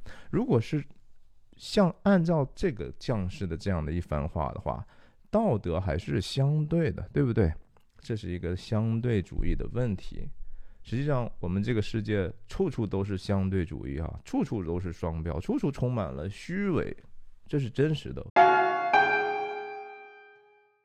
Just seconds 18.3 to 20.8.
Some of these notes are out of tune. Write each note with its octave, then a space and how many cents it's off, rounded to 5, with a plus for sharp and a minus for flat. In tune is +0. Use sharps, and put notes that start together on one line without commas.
F#4 +0 F5 +0 G#5 +40
G#4 +0 G5 +0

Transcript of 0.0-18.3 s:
如果是像按照这个将士的这样的一番话的话。道德还是相对的，对不对？这是一个相对主义的问题。实际上，我们这个世界处处都是相对主义啊，处处都是双标，处处充满了虚伪，这是真实的。